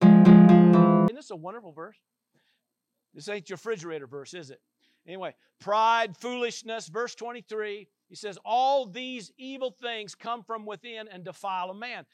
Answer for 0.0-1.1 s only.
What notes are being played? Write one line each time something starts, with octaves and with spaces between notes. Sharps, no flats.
F3 G#3
F3 G#3
F3
E3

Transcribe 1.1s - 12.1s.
And this is a wonderful verse. This ain't your refrigerator verse, is it? Anyway, pride, foolishness, verse 23. He says, All these evil things come from within and defile a man.